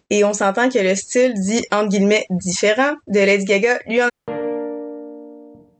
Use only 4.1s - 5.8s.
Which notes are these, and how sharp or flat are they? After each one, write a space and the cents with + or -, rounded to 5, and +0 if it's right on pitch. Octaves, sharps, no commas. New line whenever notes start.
A#3 +0 D4 +0 A#4 +0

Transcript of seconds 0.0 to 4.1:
et on s'entend que le style dit entre guillemets différent de Lady Gaga lui en